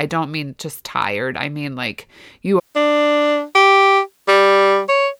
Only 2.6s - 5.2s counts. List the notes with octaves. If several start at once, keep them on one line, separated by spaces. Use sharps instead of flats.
D4
G4
G3
C#5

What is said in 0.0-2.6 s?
I don't mean just tired. I mean like you